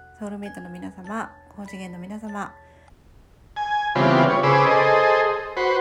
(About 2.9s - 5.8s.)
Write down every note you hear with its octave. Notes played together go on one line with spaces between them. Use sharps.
G#5
C#3 E3 G3 B3 C4 F4
C#5
C#3 G#4 B4 C5 D6 E6
G#4 A4 C5 D#5
F#4 B4 C5